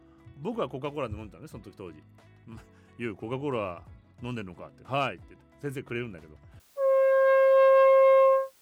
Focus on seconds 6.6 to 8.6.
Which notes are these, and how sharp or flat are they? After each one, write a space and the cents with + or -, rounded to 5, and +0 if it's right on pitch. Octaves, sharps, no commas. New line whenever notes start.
C5 +40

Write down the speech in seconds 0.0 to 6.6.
僕はコカ・コーラで飲んでたねその時当時「言うコカ・コーラ飲んでんのか?」って「はい」って先生くれるんだけど。